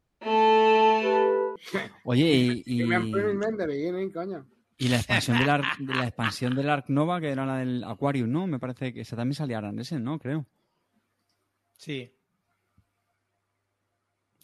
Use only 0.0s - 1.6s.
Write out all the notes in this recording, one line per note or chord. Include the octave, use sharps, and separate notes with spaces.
A3 A4
G4 B4